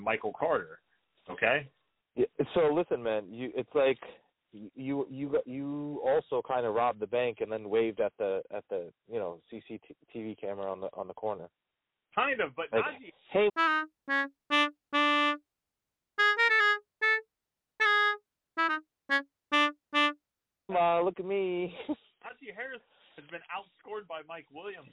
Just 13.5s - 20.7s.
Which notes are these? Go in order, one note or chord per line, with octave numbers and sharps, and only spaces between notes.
E4
D#4
C#4
D4
D4
G#4
A#4
A4
G#4
A4
A4
G#4
E4
D#4
C#4
D4
D4